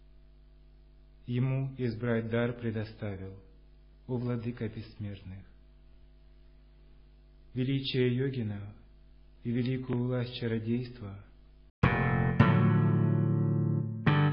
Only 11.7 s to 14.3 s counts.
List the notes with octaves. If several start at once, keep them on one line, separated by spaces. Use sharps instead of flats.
F1 A#2
A2 D3 F3 F#3
G2 D3